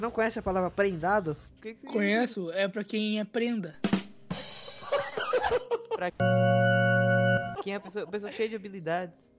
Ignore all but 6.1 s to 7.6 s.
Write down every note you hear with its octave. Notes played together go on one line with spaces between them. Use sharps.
A#2 F#3 C#5 F5 F#6